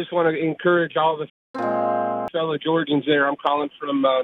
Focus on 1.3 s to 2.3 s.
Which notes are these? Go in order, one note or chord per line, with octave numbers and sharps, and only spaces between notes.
A#2 G#3 C4